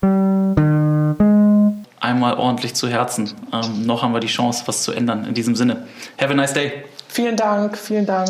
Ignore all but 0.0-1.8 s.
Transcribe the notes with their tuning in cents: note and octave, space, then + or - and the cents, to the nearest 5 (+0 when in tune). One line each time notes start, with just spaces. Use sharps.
G3 -30
D#3 -45
G#3 +5